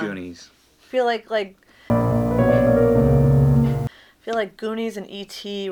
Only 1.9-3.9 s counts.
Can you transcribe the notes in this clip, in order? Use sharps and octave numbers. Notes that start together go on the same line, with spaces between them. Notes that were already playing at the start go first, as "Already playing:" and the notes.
Already playing: A#1 A#2 A#3 D5 B5
A#1
B4
B2 C#5
D5
C#5
A#3
A#4
C#2
C#2
A#2